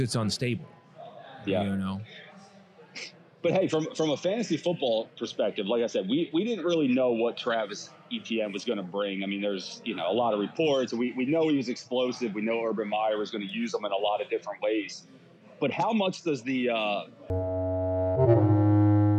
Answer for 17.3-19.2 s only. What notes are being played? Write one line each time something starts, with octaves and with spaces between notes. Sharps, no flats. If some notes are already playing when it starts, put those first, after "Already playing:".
Already playing: F#2
C3
A#2
G#2